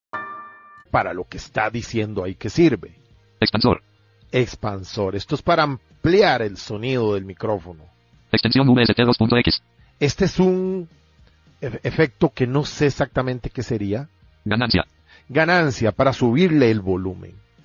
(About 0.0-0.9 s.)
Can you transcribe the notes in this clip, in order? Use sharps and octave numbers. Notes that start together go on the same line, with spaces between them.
D6 A6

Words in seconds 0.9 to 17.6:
para lo que está diciendo ahí que sirve. expansor, Expansor. Esto es para ampliar el sonido del micrófono. extensión VST 2.x, Este es un e- efecto que no sé exactamente qué sería. ganancia, Ganancia para subirle el volumen.